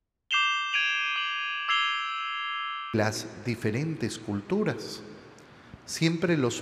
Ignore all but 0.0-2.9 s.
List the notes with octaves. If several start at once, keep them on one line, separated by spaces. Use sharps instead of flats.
D6 G6 C7 E7 F7 G7
G#6 D7 D#7 F7 F#7
D6 F#7
D6 E6 G#6 C7 F7 G7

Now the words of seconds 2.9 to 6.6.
las diferentes culturas. Siempre los